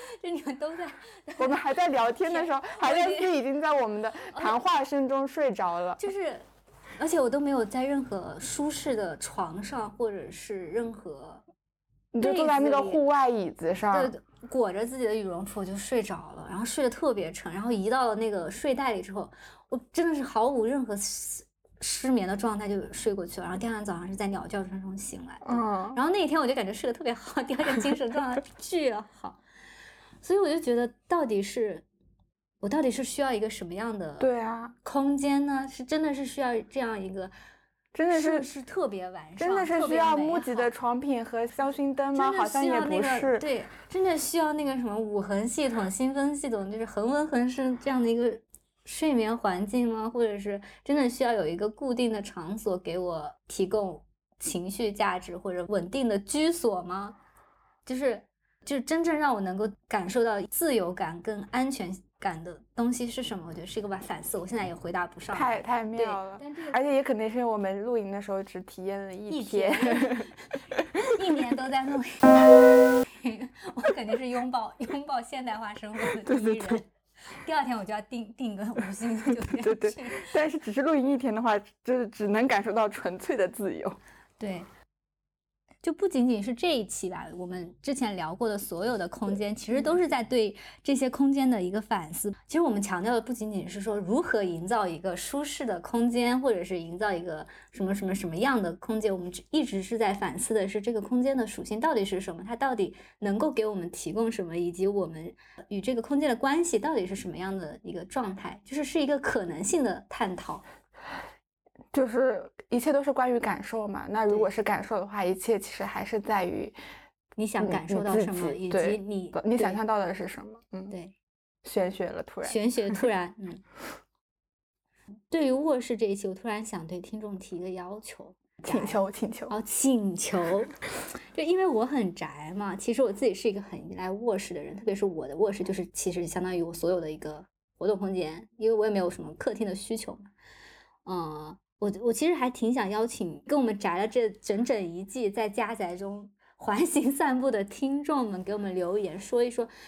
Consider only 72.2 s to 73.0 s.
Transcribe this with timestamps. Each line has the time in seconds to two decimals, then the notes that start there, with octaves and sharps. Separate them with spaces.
72.23 C4 D#5
72.47 B4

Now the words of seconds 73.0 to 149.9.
营，我肯定是拥抱拥抱现代化生活的第一人。第二天我就要订订个五星酒店。对对，但是只是露营一天的话，就是只能感受到纯粹的自由。对。就不仅仅是这一期吧，我们之前聊过的所有的空间，其实都是在对这些空间的一个反思。其实我们强调的不仅仅是说如何营造一个舒适的空间，或者是营造一个什么什么什么样的空间，我们一直是在反思的是这个空间的属性到底是什么，它到底能够给我们提供什么，以及我们与这个空间的关系到底是什么样的一个状态，就是是一个可能性的探讨。就是一切都是关于感受嘛。那如果是感受的话，一切其实还是在于你想感受到什么，以及你你想象到的是什么。嗯，对，玄学了，突然玄学突然 嗯。对于卧室这一期，我突然想对听众提一个要求，请求请求哦，请求，就因为我很宅嘛，其实我自己是一个很依赖卧室的人，特别是我的卧室就是其实相当于我所有的一个活动空间，因为我也没有什么客厅的需求嘛，嗯。我我其实还挺想邀请跟我们宅了这整整一季，在家宅中 环形散步的听众们给我们留言，说一说